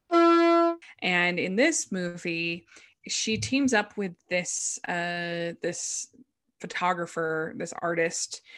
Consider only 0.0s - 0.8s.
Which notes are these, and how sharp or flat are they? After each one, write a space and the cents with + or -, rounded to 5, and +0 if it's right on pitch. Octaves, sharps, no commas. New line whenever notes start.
E4 +40